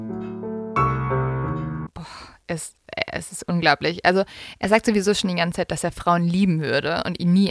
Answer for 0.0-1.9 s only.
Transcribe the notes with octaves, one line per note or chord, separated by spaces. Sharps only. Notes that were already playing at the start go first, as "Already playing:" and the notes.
Already playing: A2
F#3
A3
C2 C#6 E6
C3
D#2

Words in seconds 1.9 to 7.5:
boah, es, es ist unglaublich. Also er sagt sowieso schon die ganze Zeit, dass er Frauen lieben würde und ihnen nie